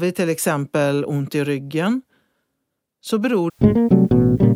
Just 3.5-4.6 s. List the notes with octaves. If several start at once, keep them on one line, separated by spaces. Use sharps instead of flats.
F#1 D2 A2 G#3
A#3
C3 F#3 G3 A3
A1 B2
A#2 C#3 G3